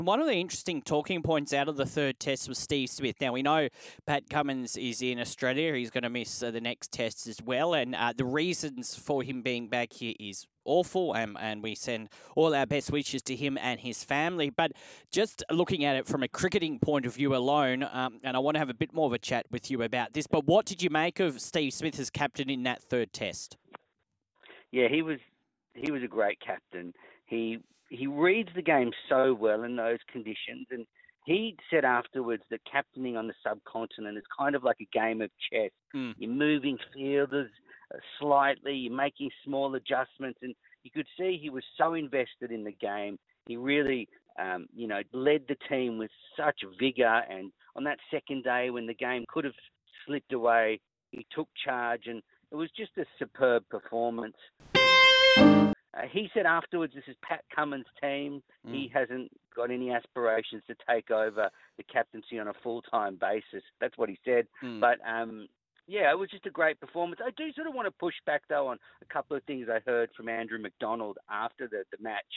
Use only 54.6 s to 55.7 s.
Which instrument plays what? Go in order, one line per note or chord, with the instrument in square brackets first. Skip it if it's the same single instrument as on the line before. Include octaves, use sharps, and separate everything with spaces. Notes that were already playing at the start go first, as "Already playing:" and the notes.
[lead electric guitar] C5
[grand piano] G#2 D#3 D4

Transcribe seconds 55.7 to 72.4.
Uh, he said afterwards, this is Pat Cummins' team. Mm. He hasn't got any aspirations to take over the captaincy on a full time basis. That's what he said. Mm. But um, yeah, it was just a great performance. I do sort of want to push back though on a couple of things I heard from Andrew McDonald after the, the match.